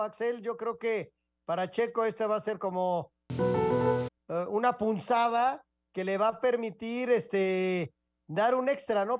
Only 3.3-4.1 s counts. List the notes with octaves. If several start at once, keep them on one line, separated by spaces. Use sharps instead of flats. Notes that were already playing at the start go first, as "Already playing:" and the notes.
Already playing: E1
F#3 B4
E2 A4
B2 B4
A4
B4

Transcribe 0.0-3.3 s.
Axel, yo creo que para Checo esta va a ser como